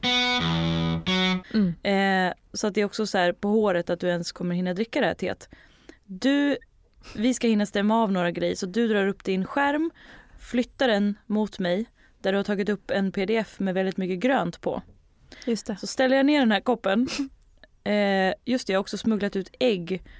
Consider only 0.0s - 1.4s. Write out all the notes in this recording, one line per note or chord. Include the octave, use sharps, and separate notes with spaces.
B3
E2
F#3